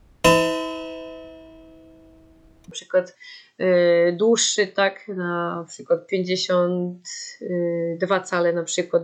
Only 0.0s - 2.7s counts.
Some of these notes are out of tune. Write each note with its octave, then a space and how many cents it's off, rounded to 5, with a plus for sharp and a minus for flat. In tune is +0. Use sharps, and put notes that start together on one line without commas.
E4 -40 B4 +45 A5 +30